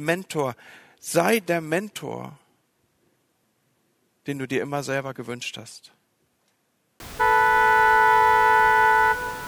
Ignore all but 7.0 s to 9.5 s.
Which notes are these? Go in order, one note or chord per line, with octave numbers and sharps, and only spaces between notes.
A4 B4